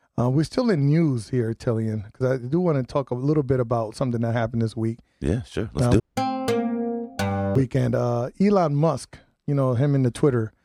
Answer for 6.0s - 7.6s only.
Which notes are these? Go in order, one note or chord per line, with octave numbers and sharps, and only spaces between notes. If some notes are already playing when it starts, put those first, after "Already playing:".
C4
A#3
G2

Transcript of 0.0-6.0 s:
Uh, we're still in news here, Tillian, because I do want to talk a little bit about something that happened this week, Yeah, sure. Let's uh, do it.